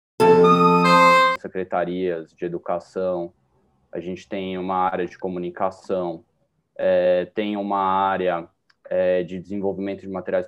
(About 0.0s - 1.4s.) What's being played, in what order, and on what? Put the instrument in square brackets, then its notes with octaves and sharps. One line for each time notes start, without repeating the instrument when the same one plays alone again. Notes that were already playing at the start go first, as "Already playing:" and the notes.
[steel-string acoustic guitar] F2 A4
[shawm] D#6
C5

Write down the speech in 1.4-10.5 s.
secretarias de educação, a gente tem uma área de comunicação, é, tem uma área é, de desenvolvimento de materiais